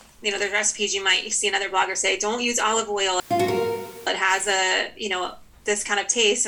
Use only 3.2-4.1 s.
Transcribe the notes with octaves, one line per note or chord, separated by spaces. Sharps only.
F4
F#4
A#4